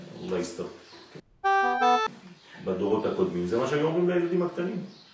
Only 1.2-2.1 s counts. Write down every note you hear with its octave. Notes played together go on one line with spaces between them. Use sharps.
G4 G5
B3
B3 A4 A5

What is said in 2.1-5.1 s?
בדורות הקודמים, זה מה שהיו אומרים לילדים הקטנים.